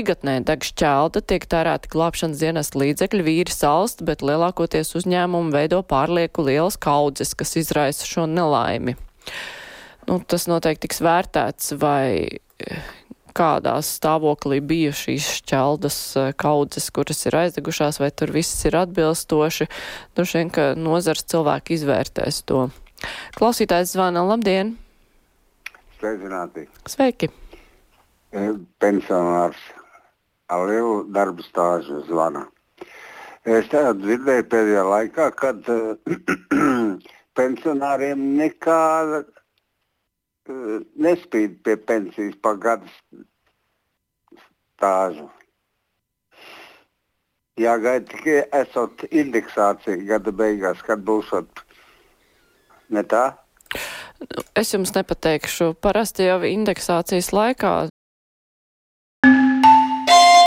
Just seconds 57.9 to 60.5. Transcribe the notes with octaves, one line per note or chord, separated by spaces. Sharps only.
C4
A5
F5 C6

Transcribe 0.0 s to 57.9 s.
līgatnē deg šķelda, tiek tērēti glābšanas dienas līdzekļi, vīri salst, bet lielākoties uzņēmumi veido pārlieku lielas kaudzes, kas izraisa šo nelaimi nu, tas noteikti tiks vērtēts, vai eh, kādā stāvoklī bija šīs šķeldas eh, kaudzes, kuras ir aizdegušās, vai tur viss ir atbilstoši. Droši vien, ka nozars cilvēki izvērtēs to. Klausītājs zvana, labdien! Sveicināti! Sveiki! E, pensionārs ar lielu darbu stāžu zvana. Es tādu dzirdēju pēdējā laikā, kad pensionāriem nekāda nespīd pie pensijas pa gadu stāžu. Jāgaida tikai esot indeksācija gada beigās, kad būšot ne tā. Es jums nepateikšu. Parasti jau indeksācijas laikā